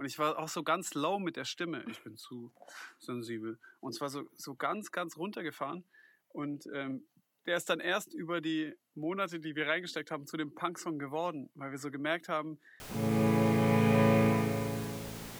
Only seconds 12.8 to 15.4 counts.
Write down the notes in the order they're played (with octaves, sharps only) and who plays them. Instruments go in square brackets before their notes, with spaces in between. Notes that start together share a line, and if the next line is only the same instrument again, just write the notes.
[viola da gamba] A2 C#3 E3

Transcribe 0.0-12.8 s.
Und ich war auch so ganz low mit der Stimme. Ich bin zu sensibel. Und zwar so, so ganz, ganz runtergefahren. Und ähm, der ist dann erst über die Monate, die wir reingesteckt haben, zu dem Punk-Song geworden, weil wir so gemerkt haben,